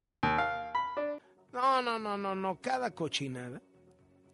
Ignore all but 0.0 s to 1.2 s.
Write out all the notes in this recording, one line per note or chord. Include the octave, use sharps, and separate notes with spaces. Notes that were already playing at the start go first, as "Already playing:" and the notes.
D#2
F5
B5
D4